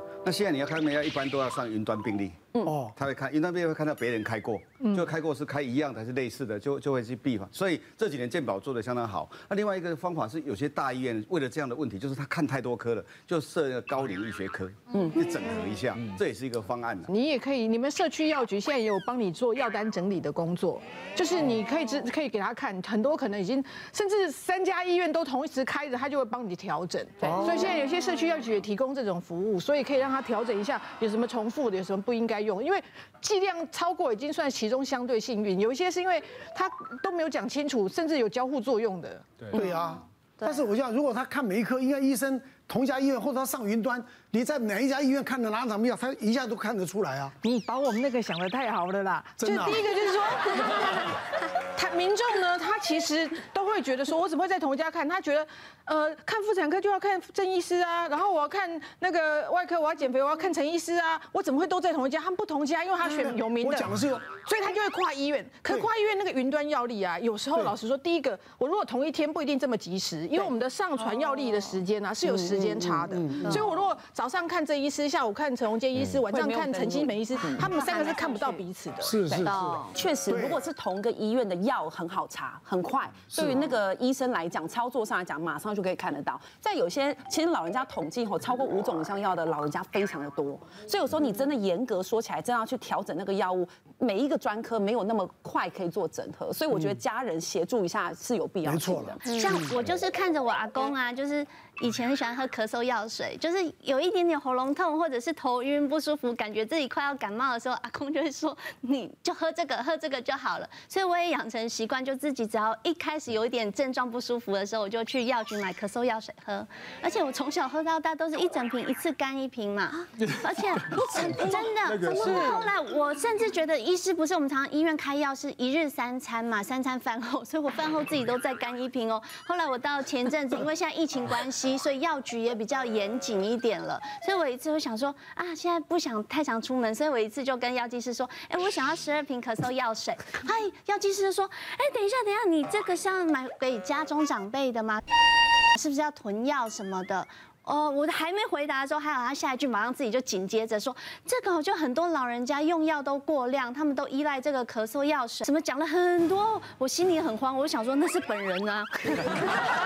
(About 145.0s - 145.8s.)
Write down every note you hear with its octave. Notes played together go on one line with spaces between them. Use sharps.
A#5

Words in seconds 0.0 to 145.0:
那现在你要开的药，一般都要上云端病例。哦，他会看因为那边会看到别人开过，就开过是开一样的还是类似的，就就会去避嘛。所以这几年健保做的相当好。那另外一个方法是，有些大医院为了这样的问题，就是他看太多科了，就设一个高龄医学科，嗯，去整合一下，这也是一个方案。你也可以，你们社区药局现在也有帮你做药单整理的工作，就是你可以只可以给他看，很多可能已经甚至三家医院都同时开着，他就会帮你调整。对，所以现在有些社区药局也提供这种服务，所以可以让他调整一下，有什么重复的，有什么不应该。用，因为剂量超过已经算其中相对幸运，有一些是因为他都没有讲清楚，甚至有交互作用的。对对啊，但是我想，如果他看每一科，应该医生同一家医院或者他上云端，你在哪一家医院看的哪场药，他一下都看得出来啊。你把我们那个想的太好了啦，就第一个就是说。他民众呢，他其实都会觉得说，我怎么会在同一家看？他觉得，呃，看妇产科就要看郑医师啊，然后我要看那个外科，我要减肥，我要看陈医师啊，我怎么会都在同一家？他们不同家，因为他选有名的。我讲的是，所以他就会跨医院。可跨医院那个云端药力啊，有时候老实说，第一个，我如果同一天不一定这么及时，因为我们的上传药力的时间啊是有时间差的。所以我如果早上看郑医师，下午看陈荣坚医师，晚上看陈新梅医师，他们三个是看不到彼此的。是是是，确实，如果是同个医院的药。药很好查，很快。对于那个医生来讲，操作上来讲，马上就可以看得到。在有些其实老人家统计吼，超过五种以上药的老人家非常的多，所以有时候你真的严格说起来，真要去调整那个药物，每一个专科没有那么快可以做整合，所以我觉得家人协助一下是有必要性的。没错。像我就是看着我阿公啊，就是。以前很喜欢喝咳嗽药水，就是有一点点喉咙痛或者是头晕不舒服，感觉自己快要感冒的时候，阿公就会说：“你就喝这个，喝这个就好了。”所以我也养成习惯，就自己只要一开始有一点症状不舒服的时候，我就去药局买咳嗽药水喝。而且我从小喝到大都是一整瓶，一次干一瓶嘛。而且真的，后来我甚至觉得医师不是我们常常医院开药是一日三餐嘛，三餐饭后，所以我饭后自己都在干一瓶哦。后来我到前阵子，因为现在疫情关系。所以药局也比较严谨一点了。所以我一次我想说啊，现在不想太常出门，所以我一次就跟药剂师说，哎，我想要十二瓶咳嗽药水。哎，药剂师就说，哎，等一下，等一下，你这个是要买给家中长辈的吗？